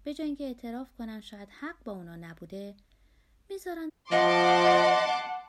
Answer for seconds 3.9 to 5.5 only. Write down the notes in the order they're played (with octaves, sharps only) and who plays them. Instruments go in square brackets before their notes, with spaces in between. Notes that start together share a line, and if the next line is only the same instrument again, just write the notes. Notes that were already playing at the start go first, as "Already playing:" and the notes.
[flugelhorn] F3 [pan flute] D#5 [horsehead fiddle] F#5 [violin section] A5 C6 D6